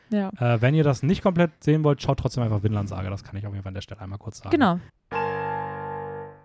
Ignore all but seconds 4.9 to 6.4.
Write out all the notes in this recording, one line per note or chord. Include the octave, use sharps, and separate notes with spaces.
G1 A#4 G#5 A5 C6 E7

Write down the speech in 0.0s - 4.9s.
Ja. Äh, wenn ihr das nicht komplett sehen wollt, schaut trotzdem einfach Vinland Saga. Das kann ich auf jeden Fall an der Stelle einmal kurz sagen. Genau.